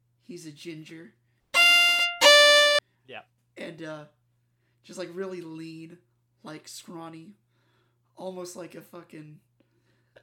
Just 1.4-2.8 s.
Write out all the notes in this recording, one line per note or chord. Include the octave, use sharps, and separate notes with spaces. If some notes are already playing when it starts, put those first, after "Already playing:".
F5
D5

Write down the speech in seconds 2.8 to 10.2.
Yeah. and uh just like really lean, like scrawny, almost like a fucking